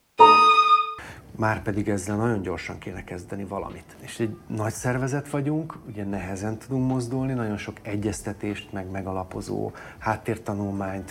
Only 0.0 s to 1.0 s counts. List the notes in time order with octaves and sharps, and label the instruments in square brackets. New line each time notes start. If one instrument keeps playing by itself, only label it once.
[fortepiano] A4 A#5 [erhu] D#6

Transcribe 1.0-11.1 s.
már pedig ezzel nagyon gyorsan kéne kezdeni valamit. És egy nagy szervezet vagyunk, ugye nehezen tudunk mozdulni, nagyon sok egyeztetést, meg megalapozó háttértanulmányt,